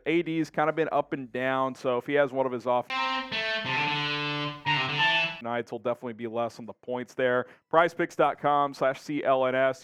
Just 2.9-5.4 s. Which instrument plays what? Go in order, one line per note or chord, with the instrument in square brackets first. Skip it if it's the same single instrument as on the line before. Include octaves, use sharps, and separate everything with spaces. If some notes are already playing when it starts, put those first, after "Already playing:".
Already playing: [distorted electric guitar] C4
[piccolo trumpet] A#5
[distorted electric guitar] A3
[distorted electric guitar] C3 [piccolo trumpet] A5
[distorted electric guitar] D3
D3
[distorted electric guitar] D3 [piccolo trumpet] A#5
[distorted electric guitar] C3
D3
[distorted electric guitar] E3 [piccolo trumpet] A5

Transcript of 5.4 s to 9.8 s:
nights, he'll definitely be less on the points there. PrizePicks.com slash CLNS.